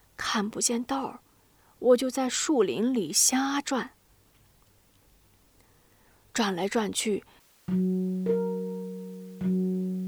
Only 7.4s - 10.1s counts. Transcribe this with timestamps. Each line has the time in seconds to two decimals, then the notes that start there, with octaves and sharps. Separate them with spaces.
7.68 F#3
8.26 A#4
9.41 F#3